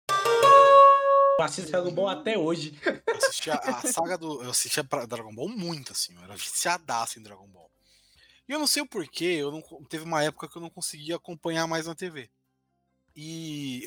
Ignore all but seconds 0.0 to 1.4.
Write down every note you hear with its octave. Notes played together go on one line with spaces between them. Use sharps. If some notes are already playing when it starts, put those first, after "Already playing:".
G4
A#4
C#5